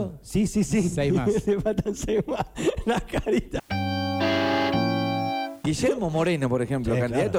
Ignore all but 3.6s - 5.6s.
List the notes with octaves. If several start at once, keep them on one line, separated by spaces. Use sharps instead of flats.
G2 C#4 G5
G3 E4 G#4
A2 F3 A#3 G5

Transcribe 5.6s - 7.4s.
Guillermo Moreno, por ejemplo, Sí, candidato claro.